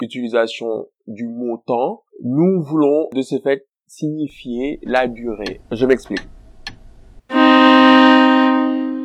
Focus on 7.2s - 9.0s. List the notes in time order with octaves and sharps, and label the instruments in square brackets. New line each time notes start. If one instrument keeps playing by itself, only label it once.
[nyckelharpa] C4 D#4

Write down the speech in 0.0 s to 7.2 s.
utilisation du temps, nous voulons de ce fait signifier la durée. Je m'explique.